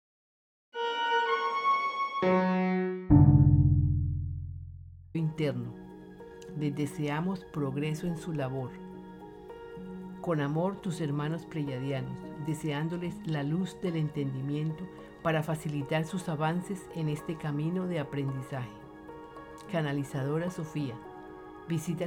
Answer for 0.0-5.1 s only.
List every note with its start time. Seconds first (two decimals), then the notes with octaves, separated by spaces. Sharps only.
0.76 A#4 F#6
1.28 C#6
2.22 F#3
3.10 F1 G#2 D3 D4